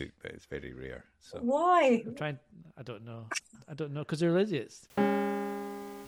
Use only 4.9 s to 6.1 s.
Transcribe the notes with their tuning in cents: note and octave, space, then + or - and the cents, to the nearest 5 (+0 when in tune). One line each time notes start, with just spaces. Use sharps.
G#3 -45 C#4 +0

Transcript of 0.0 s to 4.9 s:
ebook, but it's very rare. So Why? I'm trying. I don't know. I don't know because they're idiots.